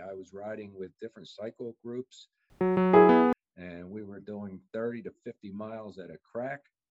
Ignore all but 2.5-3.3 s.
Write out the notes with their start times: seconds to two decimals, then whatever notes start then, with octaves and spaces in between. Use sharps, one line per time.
2.61 F#3
2.77 F#3
2.93 E4 G#4
3.09 B3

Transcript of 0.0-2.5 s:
I was riding with different cycle groups